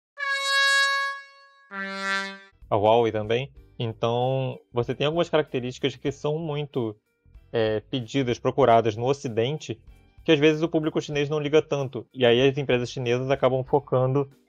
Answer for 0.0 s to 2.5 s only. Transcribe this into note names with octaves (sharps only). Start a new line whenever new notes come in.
C#5
G3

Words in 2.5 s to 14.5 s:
a Huawei também. Então, você tem algumas características que são muito é, pedidas, procuradas no Ocidente, que às vezes o público chinês não liga tanto. E aí as empresas chinesas acabam focando